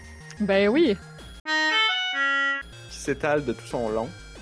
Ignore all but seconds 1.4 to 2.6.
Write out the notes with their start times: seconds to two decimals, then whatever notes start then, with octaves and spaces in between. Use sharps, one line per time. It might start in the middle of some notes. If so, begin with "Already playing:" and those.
1.47 D#4
1.71 A4
1.89 F#5
2.14 C#4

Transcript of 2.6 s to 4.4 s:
S'étale de tout son long